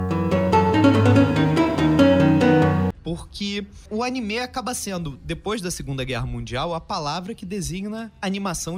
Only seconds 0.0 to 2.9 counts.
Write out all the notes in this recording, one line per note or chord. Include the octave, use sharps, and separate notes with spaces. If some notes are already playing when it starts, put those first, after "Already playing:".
Already playing: F#2
E3
F#2 C#5
F#2 A4
G#2 D#4
C#4
G#2 A3
B3
D#2 C#4
D#3 D#4
D#2 E4
D#2 D#4
F#2 C#4
D#3
D#3 B3
F#2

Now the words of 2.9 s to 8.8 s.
Porque o anime acaba sendo, depois da Segunda Guerra Mundial, a palavra que designa animação